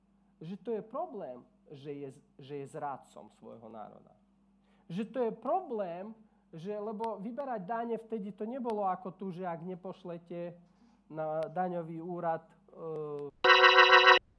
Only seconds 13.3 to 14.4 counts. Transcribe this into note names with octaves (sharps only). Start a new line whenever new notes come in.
F#4 B4 C5 A#5 B5 E6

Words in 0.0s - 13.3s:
že to je problém, že je, že je zradcom svojho národa. Že to je problém, že, lebo vyberať dáne vtedy to nebolo ako tu, že ak nepošlete na daňový úrad, e,